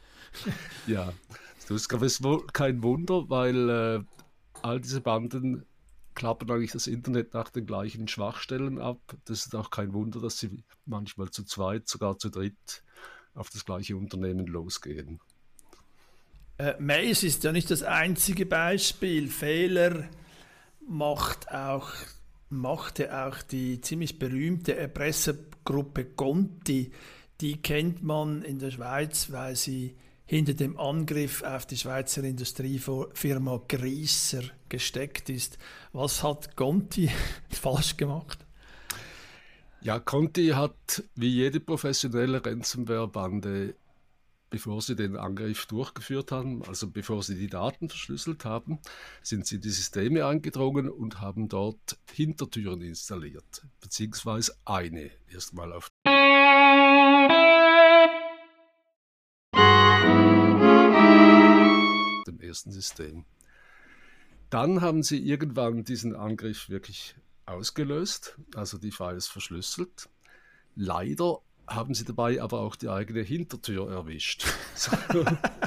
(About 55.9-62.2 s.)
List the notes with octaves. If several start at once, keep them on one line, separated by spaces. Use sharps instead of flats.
C#4
E4
G2 F#4 G#4 C6 F#6 A#6
G#2 F#3 B3 E4
A3 C#4 F4 G#4
G#3 D#4 E4 G4 E5 A#5
C#6